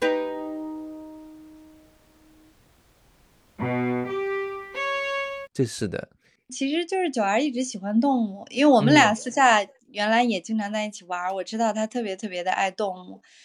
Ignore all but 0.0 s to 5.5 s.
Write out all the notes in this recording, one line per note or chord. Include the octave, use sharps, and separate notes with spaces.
D#4 G4 B4
B2
G4
C#5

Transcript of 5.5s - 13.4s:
这是的。其实就是九儿一直喜欢动物，因为我们俩私下原来也经常在一起玩，我知道他特别特别的爱动物。